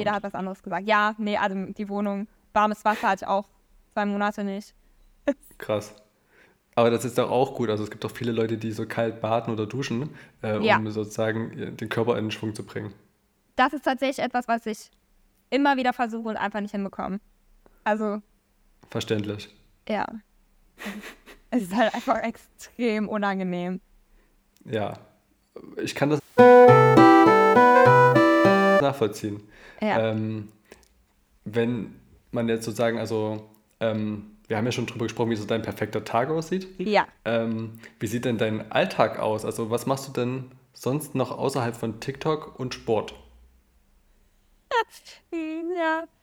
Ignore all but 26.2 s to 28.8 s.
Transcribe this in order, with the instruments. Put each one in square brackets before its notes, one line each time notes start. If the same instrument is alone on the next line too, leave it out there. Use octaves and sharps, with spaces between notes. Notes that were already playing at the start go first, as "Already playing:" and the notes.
[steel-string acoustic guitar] B3 [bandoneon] B4
[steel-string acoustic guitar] C3 [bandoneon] A4
[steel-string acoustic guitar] E4 [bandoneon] G4
[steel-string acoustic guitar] G3 [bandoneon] A4
[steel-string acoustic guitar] B3 [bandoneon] B4
[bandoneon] C5
[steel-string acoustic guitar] C3 [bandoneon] B4
[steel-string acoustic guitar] E4 [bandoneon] D5
[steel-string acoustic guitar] G3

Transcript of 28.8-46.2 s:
nachvollziehen. Ja. Ähm, wenn man jetzt sozusagen, also ähm, wir haben ja schon drüber gesprochen, wie so dein perfekter Tag aussieht. Ja. Ähm, wie sieht denn dein Alltag aus? Also was machst du denn sonst noch außerhalb von TikTok und Sport? Ja,